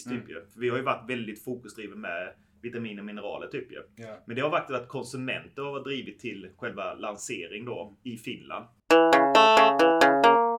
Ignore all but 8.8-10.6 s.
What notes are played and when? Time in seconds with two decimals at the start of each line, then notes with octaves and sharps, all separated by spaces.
8.91 E3
9.13 C#3
9.35 A3
9.57 C#3
9.79 E3
10.01 C#3
10.24 A#3